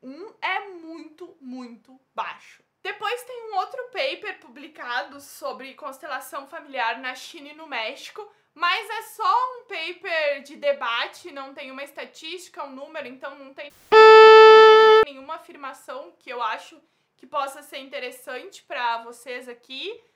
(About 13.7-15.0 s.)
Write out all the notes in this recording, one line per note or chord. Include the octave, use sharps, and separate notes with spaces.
A4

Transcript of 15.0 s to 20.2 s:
nenhuma afirmação que eu acho que possa ser interessante para vocês aqui.